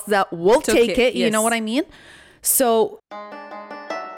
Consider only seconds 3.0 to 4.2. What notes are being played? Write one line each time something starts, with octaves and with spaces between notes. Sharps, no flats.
G#3
D4
G#3
D4
F#3 E5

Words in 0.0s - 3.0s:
that will Took take it, it, you know what i mean so